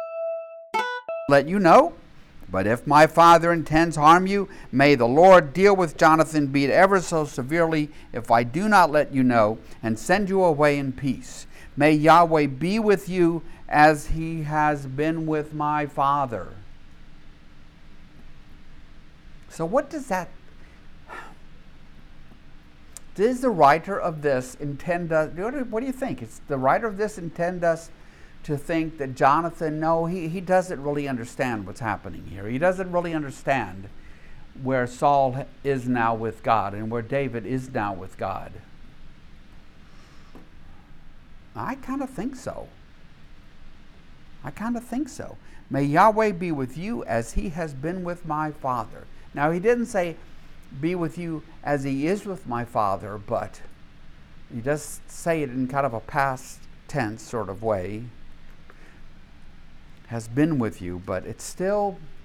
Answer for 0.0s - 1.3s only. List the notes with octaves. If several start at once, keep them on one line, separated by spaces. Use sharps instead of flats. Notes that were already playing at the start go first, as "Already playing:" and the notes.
Already playing: E5
A4
B4
E5